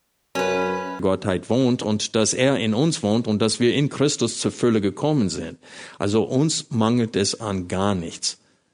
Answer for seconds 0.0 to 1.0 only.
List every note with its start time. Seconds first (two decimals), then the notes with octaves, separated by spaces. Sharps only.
0.35 F#2 C#4 B4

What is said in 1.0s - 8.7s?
Gottheit wohnt und dass er in uns wohnt und dass wir in Christus zur Fülle gekommen sind. Also uns mangelt es an gar nichts